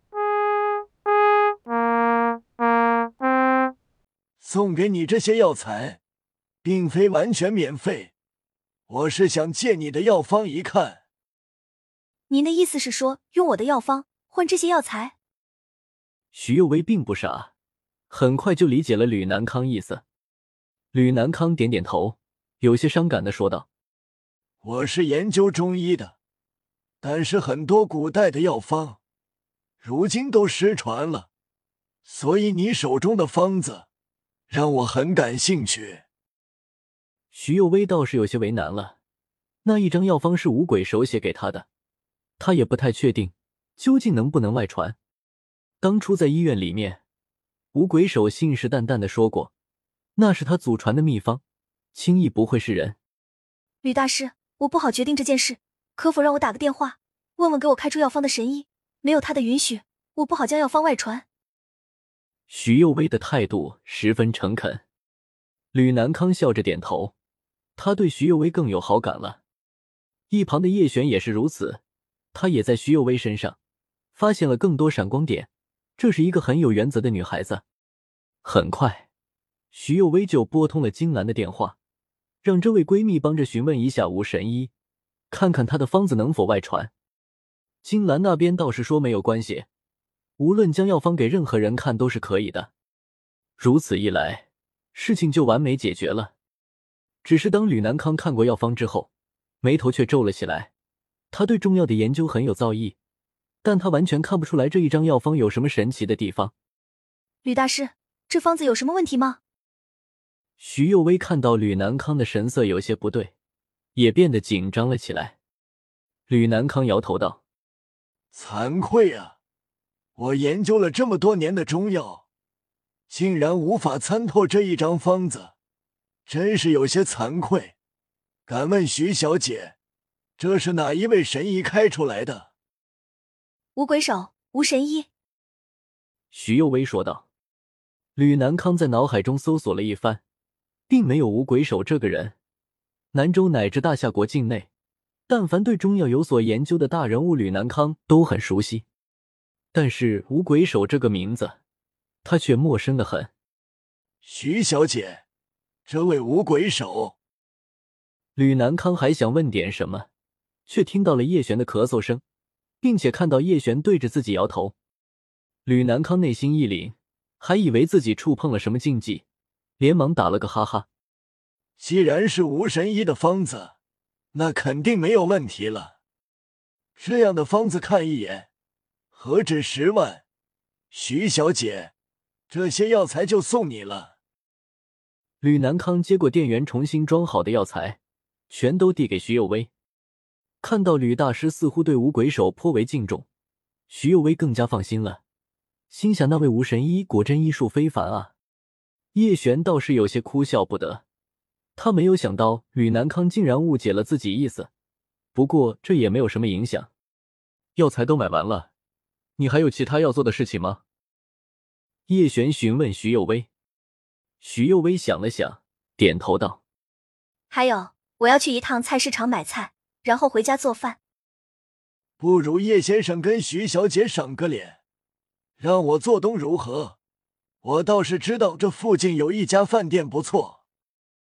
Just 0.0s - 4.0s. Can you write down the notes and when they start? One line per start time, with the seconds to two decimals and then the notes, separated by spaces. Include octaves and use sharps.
0.15 G#4
1.06 G#4
1.69 A#3
2.60 A#3
3.22 C4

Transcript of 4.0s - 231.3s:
送给你这些药材，并非完全免费。我是想借你的药方一看。您的意思是说，用我的药方换这些药材？”徐有薇并不傻。很快就理解了吕南康意思，吕南康点点头，有些伤感的说道：“我是研究中医的，但是很多古代的药方，如今都失传了，所以你手中的方子，让我很感兴趣。”徐幼薇倒是有些为难了，那一张药方是五鬼手写给他的，他也不太确定究竟能不能外传。当初在医院里面。五鬼手信誓旦旦的说过，那是他祖传的秘方，轻易不会是人。吕大师，我不好决定这件事，可否让我打个电话，问问给我开出药方的神医？没有他的允许，我不好将药方外传。徐幼薇的态度十分诚恳，吕南康笑着点头，他对徐幼薇更有好感了。一旁的叶璇也是如此，他也在徐幼薇身上发现了更多闪光点。这是一个很有原则的女孩子。很快，徐幼薇就拨通了金兰的电话，让这位闺蜜帮着询问一下吴神医，看看他的方子能否外传。金兰那边倒是说没有关系，无论将药方给任何人看都是可以的。如此一来，事情就完美解决了。只是当吕南康看过药方之后，眉头却皱了起来。他对中药的研究很有造诣。但他完全看不出来这一张药方有什么神奇的地方。吕大师，这方子有什么问题吗？徐幼薇看到吕南康的神色有些不对，也变得紧张了起来。吕南康摇头道：“惭愧啊，我研究了这么多年的中药，竟然无法参透这一张方子，真是有些惭愧。敢问徐小姐，这是哪一位神医开出来的？”五鬼手，无神医。徐幼薇说道。吕南康在脑海中搜索了一番，并没有无鬼手这个人。南州乃至大夏国境内，但凡对中药有所研究的大人物，吕南康都很熟悉。但是无鬼手这个名字，他却陌生的很。徐小姐，这位无鬼手。吕南康还想问点什么，却听到了叶璇的咳嗽声。并且看到叶璇对着自己摇头，吕南康内心一凛，还以为自己触碰了什么禁忌，连忙打了个哈哈。既然是无神医的方子，那肯定没有问题了。这样的方子看一眼，何止十万？徐小姐，这些药材就送你了。吕南康接过店员重新装好的药材，全都递给徐有为。看到吕大师似乎对五鬼手颇为敬重，徐有为更加放心了，心想那位吴神医果真医术非凡啊。叶璇倒是有些哭笑不得，他没有想到吕南康竟然误解了自己意思，不过这也没有什么影响。药材都买完了，你还有其他要做的事情吗？叶璇询问徐有为。徐有为想了想，点头道：“还有，我要去一趟菜市场买菜，然后回家做饭。不如叶先生跟徐小姐赏个脸，让我做东如何？我倒是知道这附近有一家饭店不错。”